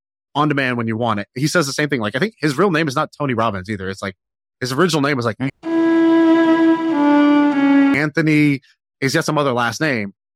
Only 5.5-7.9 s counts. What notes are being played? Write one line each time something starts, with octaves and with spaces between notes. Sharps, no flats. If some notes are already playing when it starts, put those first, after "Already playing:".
E4
D4
C#4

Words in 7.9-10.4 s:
Anthony. He's got some other last name.